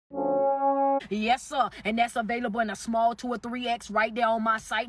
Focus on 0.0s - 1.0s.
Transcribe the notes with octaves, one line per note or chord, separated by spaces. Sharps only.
D2 D3 F3 C#4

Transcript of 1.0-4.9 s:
Yes, sir. And that's available in a small two or three X right there on my site.